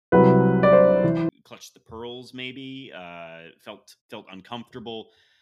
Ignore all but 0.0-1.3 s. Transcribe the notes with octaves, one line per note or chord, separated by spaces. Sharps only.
C2 C3 F#3 B4
D5
C5
E3